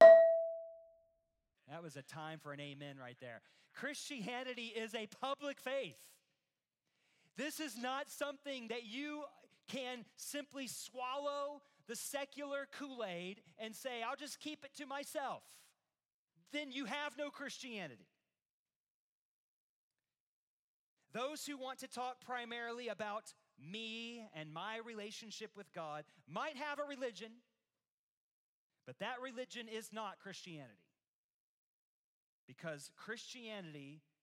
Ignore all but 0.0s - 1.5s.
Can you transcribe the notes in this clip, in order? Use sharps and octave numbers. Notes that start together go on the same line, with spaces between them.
E5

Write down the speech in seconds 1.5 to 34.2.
That was a time for an amen right there. Christianity is a public faith. This is not something that you can simply swallow the secular Kool Aid and say, I'll just keep it to myself. Then you have no Christianity. Those who want to talk primarily about me and my relationship with God might have a religion, but that religion is not Christianity. Because Christianity